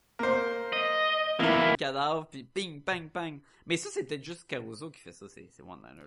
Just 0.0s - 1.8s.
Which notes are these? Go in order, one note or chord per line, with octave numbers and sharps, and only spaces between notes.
A#3 C5
D#5
E3 A#3 E4 A#4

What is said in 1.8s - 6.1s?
cadavre, puis ping, ping, ping. Mais ça, c'est peut-être juste Caruso qui fait ça, c'est c'est One Liner.